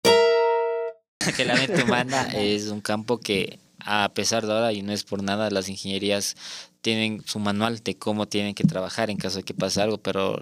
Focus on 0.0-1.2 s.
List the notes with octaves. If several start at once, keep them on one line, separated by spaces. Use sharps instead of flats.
A#4 E5 A#5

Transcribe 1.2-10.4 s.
que la mente humana es un campo que a pesar de ahora, y no es por nada, las ingenierías tienen su manual de cómo tienen que trabajar en caso de que pase algo, pero